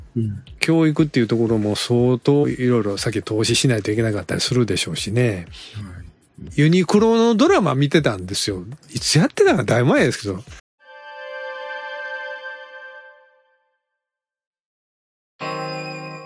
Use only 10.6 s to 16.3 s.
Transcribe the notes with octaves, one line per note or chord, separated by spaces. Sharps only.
C5 D5 A5 G6
D#3 F#3 C4 C5 D#7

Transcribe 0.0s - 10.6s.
うん。教育っていうところも相当いろいろ先投資しないといけなかったりするでしょうしね。ユニクロのドラマ見てたんですよ。いつやってたかだいぶ前ですけど。